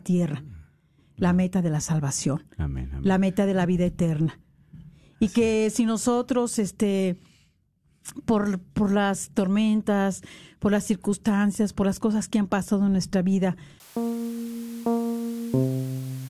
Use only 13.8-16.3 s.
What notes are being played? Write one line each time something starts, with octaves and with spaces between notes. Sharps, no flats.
A#3
A#3
C3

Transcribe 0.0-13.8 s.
tierra. La meta de la salvación. La meta de la vida eterna. Y que si nosotros, este, por, por las tormentas, por las circunstancias, por las cosas que han pasado en nuestra vida,